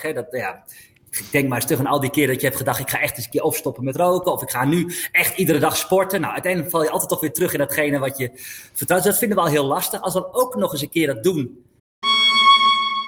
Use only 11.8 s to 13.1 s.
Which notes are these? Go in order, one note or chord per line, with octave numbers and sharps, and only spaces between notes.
C#6